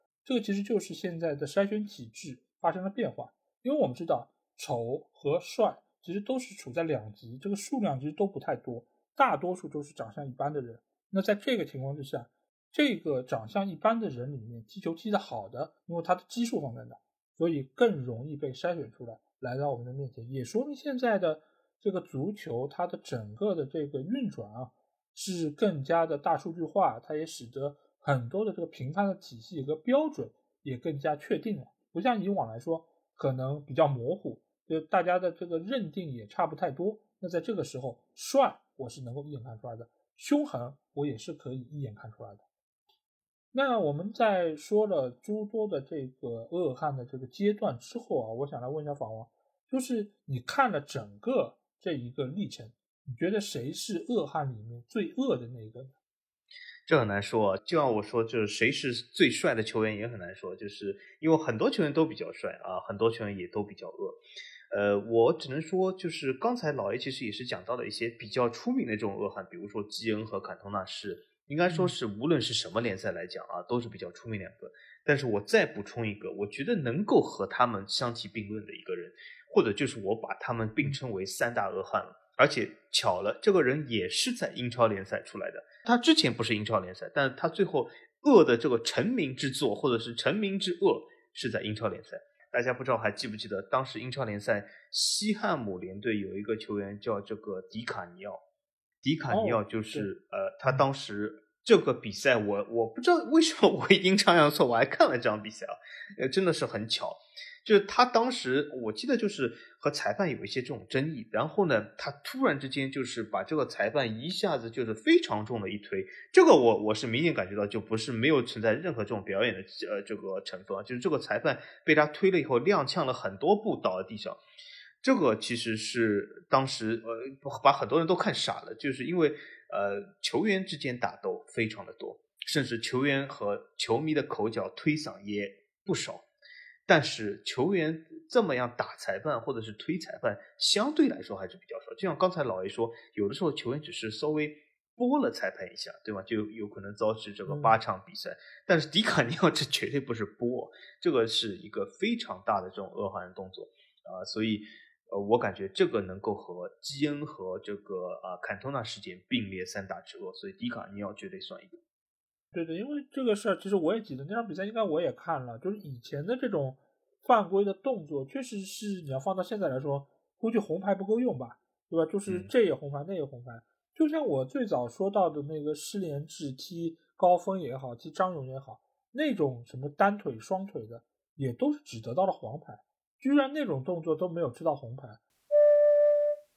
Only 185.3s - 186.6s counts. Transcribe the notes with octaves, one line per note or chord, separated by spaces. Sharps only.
D5